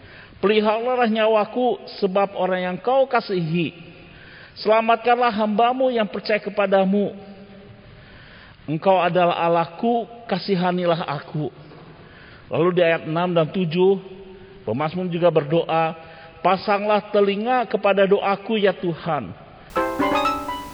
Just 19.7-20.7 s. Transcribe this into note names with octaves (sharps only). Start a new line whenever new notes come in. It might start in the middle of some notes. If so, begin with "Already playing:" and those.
E4 G4 C5 A5 E6
C#4 D4 G4 B5 C6
D4 C#5 G#5 A5 D#6
E6
B5